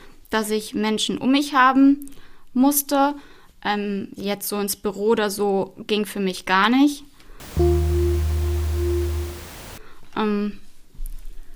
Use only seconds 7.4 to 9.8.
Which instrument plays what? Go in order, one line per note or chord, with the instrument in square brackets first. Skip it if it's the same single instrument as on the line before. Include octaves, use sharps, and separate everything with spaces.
[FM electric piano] D#2 F4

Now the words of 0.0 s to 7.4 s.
dass ich Menschen um mich haben musste. Ähm, jetzt so ins Büro oder so ging für mich gar nicht.